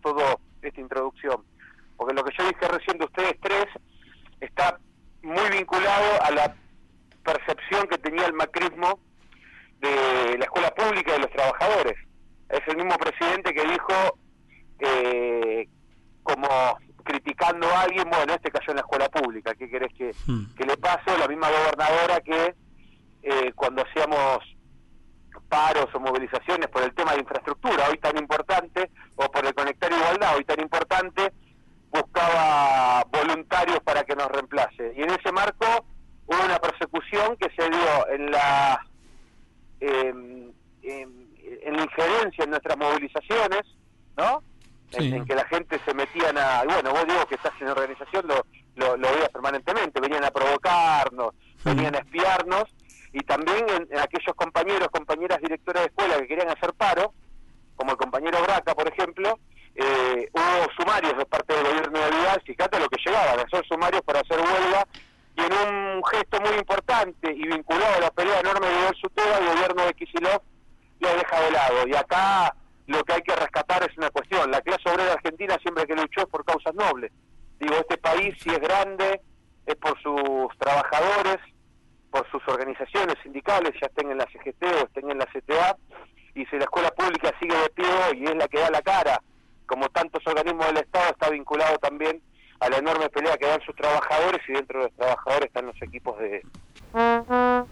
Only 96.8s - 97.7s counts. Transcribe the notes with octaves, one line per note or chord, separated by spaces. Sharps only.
A#3
B3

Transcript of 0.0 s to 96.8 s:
toda esta introducción? Porque lo que yo dije recién de ustedes tres está muy vinculado a la percepción que tenía el macrismo de la escuela pública y de los trabajadores. Es el mismo presidente que dijo, eh, como criticando a alguien, bueno, este cayó en la escuela pública, ¿qué querés que, que le pase? La misma gobernadora que eh, cuando hacíamos paros o movilizaciones por el tema de infraestructura, hoy tan importante, o por el conectar igualdad, hoy tan importante, buscaba voluntarios para que nos reemplace. Y en ese marco hubo una persecución que se dio en la em, en la injerencia en nuestras movilizaciones, ¿no? En, Sí. en que la gente se metían a, bueno, vos digo que estás en organización, lo, lo, lo veías permanentemente, venían a provocarnos, venían a espiarnos, y también en, en aquellos compañeros, compañeras directoras de escuela que querían hacer paro, como el compañero Braca, por ejemplo, eh, hubo sumarios de parte del gobierno de Vidal, fíjate lo que llegaban, a hacer sumarios para hacer huelga, y en un gesto muy y vinculado a la pelea enorme de Sutera, el gobierno de Kicillof lo deja de lado. Y acá lo que hay que rescatar es una cuestión, la clase obrera argentina siempre que luchó es por causas nobles. Digo, este país si es grande es por sus trabajadores, por sus organizaciones sindicales, ya estén en la CGT o estén en la CTA, y si la escuela pública sigue de pie y es la que da la cara, como tantos organismos del Estado, está vinculado también a la enorme pelea que dan sus trabajadores y dentro de los trabajadores están los equipos de,